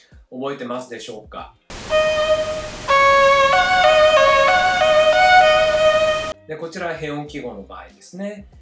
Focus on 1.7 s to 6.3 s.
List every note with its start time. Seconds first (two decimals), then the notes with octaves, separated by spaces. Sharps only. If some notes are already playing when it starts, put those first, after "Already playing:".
1.91 D#5
2.89 C#5
3.53 F#5
3.84 D#5
4.17 C#5
4.48 F#5
4.81 D#5
5.12 F#5
5.44 D#5
5.77 D#5